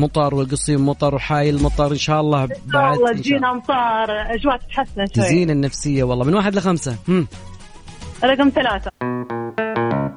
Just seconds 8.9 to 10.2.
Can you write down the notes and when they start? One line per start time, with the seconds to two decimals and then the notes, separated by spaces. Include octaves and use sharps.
9.01 B2
9.30 A#2
9.58 A3
9.76 A#2
9.91 C#2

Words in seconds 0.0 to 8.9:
مطر والقصيم مطر وحايل مطر إن شاء الله بعد والله تجينا أمطار أجواء تتحسن شوي. تزين النفسية والله من واحد لخمسة. هم. رقم ثلاثة.